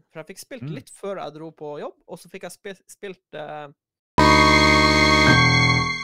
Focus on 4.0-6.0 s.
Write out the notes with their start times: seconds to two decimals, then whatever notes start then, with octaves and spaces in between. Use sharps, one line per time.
4.18 D2 D#4 B5 C#6 C7
5.27 E1 G6